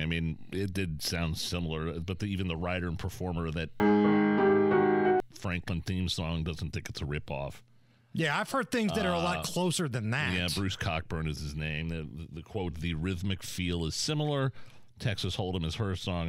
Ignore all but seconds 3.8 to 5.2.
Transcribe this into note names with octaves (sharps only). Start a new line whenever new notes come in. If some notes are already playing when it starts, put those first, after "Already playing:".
Already playing: G#2 G#4
D#3
G#2 G4
D#3 F#4
F#4